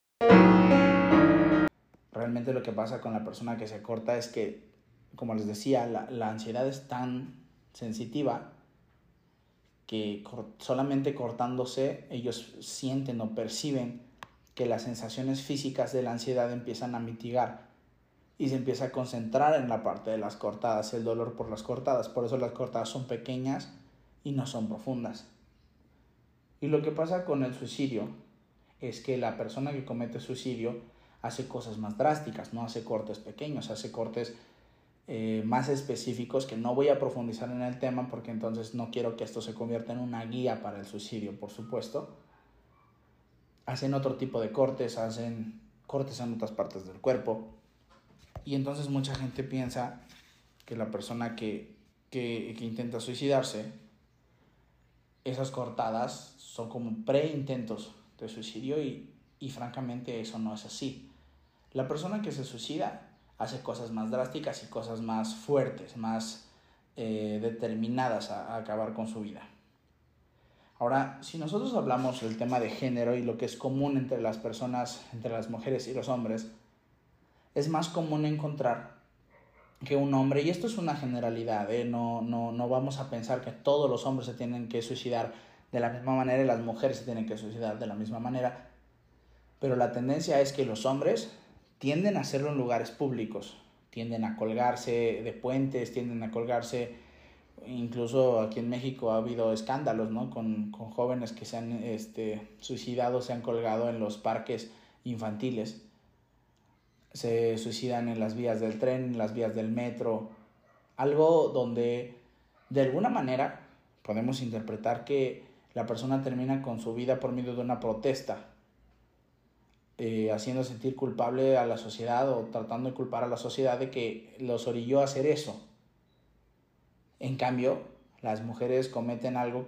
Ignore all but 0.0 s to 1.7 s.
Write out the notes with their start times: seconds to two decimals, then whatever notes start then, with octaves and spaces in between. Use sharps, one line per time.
0.21 A#3
0.29 B1 A2 F#3 B3
0.71 C#4
1.11 G1 G2 E3 D#4
1.52 D#4